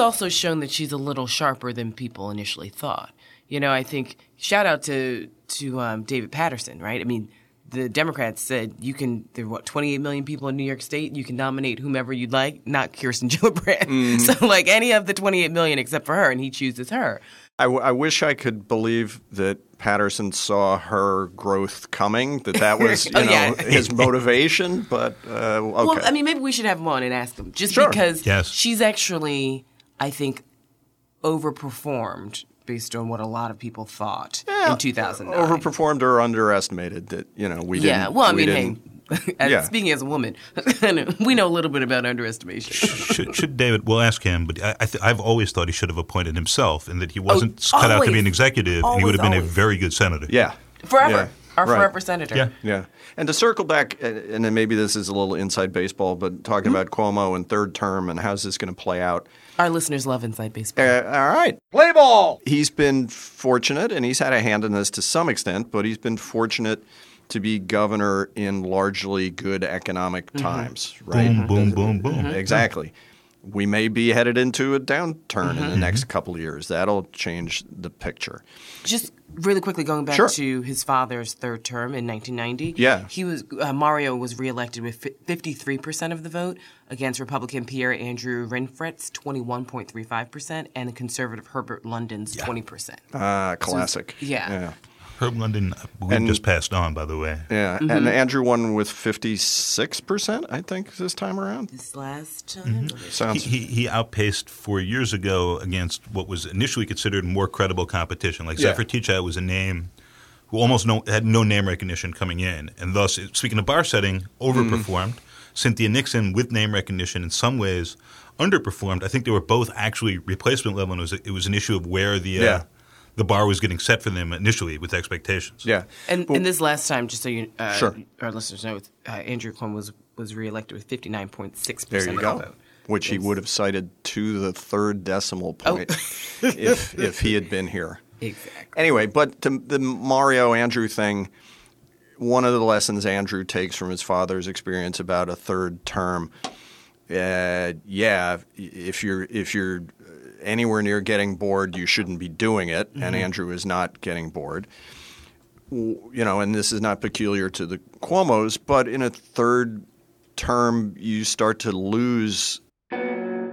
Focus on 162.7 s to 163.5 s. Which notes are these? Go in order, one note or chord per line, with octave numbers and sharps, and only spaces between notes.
A#2 F#3 B3